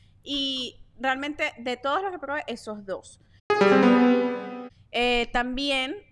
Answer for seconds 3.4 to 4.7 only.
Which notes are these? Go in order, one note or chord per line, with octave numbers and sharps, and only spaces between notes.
G#4
G3
C4
B3